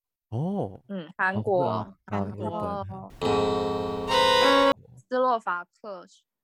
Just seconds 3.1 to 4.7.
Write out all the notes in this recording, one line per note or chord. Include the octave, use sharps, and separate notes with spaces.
F2 G#2
B4 C5 A#5
C#4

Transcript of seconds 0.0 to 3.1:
哦，嗯，韩国、韩国、